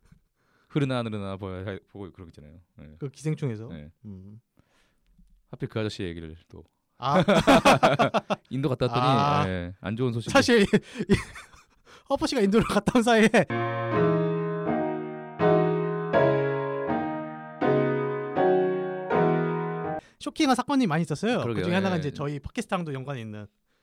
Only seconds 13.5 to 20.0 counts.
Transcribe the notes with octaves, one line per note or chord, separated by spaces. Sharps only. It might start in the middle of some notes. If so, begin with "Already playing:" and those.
Already playing: A#2 A#3 C#4
E3 G#3 D#4
D#3 A#3 D#4 F#4
E3 G#3 D#4 F#4
C#3 G#3 C#4 E4 A#4
D#3 A#3 D#4
C#3 G#3 B3 D#4 F#4
D#3 F#3 C#4 F#4
E3 G#3 B3 F#4 A#4
D#3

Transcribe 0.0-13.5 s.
흐르나 흐르나 보고 그러고 있잖아요. 네. 그 기생충에서. 네. 음. 하필 그 아저씨 얘기를 또 아 인도 갔다 왔더니 아. 예, 안 좋은 소식. 사실 허퍼 씨가 인도를 갔다 온 사이에